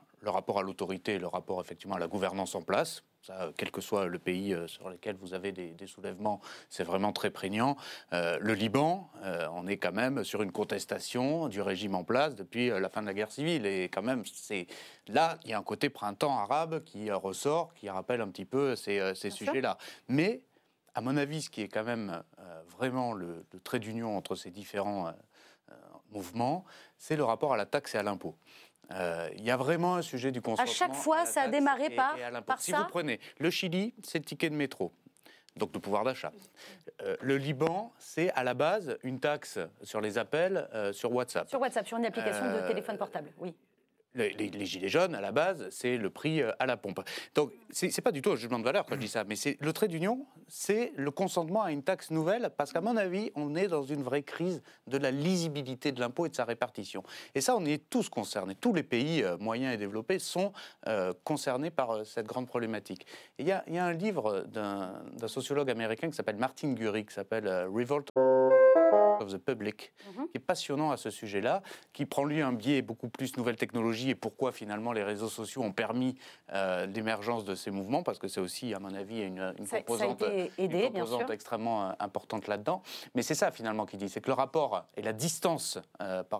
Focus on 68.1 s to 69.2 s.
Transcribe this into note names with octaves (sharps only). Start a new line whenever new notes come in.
C3
C5
E4
G#3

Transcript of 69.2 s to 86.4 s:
of the Public, mhm. qui est passionnant à ce sujet-là, qui prend lui un biais beaucoup plus nouvelle technologie et pourquoi finalement les réseaux sociaux ont permis euh, l'émergence de ces mouvements, parce que c'est aussi, à mon avis, une, composante, extrêmement euh, importante là-dedans. Mais c'est ça, finalement, qui dit, c'est que le rapport et la distance euh, par